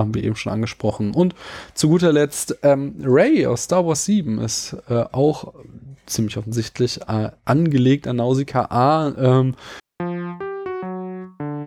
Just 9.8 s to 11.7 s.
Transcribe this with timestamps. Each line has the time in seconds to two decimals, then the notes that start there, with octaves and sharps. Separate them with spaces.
10.00 F3
10.40 G4
10.66 F#4
10.82 F#3
11.40 D3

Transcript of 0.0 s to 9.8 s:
haben wir eben schon angesprochen. Und zu guter Letzt, ähm, Ray aus Star Wars 7 ist äh, auch ziemlich offensichtlich äh, angelegt an Nausicaa. Ähm,